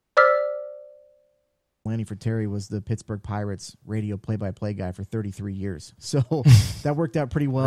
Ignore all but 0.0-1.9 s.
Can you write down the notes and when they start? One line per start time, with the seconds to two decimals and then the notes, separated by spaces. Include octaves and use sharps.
0.17 C5 D5 D6 E6 F6 B6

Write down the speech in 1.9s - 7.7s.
Lanny Frattare was the Pittsburgh Pirates radio play-by-play guy for 33 years, so that worked out pretty well.